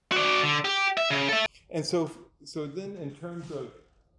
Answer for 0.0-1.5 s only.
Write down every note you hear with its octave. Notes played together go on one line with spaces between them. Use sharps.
F#4 D5
D3
G4
E5
C#3
A4 E5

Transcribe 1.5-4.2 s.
And so, so then, in terms of